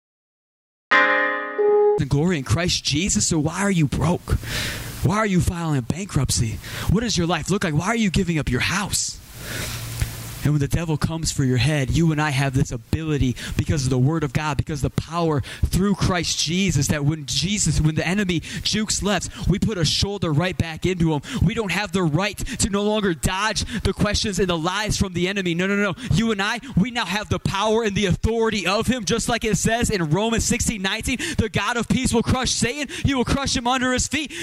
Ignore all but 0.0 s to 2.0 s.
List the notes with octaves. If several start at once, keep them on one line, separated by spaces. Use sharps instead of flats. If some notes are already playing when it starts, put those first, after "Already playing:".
G#3 C4 D4
G#4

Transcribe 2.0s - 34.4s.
and glory in Christ Jesus? So why are you broke? Why are you filing bankruptcy? What does your life look like? Why are you giving up your house? And when the devil comes for your head, you and I have this ability because of the Word of God, because the power through Christ Jesus, that when Jesus, when the enemy jukes left, we put a shoulder right back into him. We don't have the right to no longer dodge the questions and the lies from the enemy. No, no, no. You and I, we now have the power and the authority of him, just like it says in Romans 16 19. The God of peace will crush Satan, he will crush him under his feet.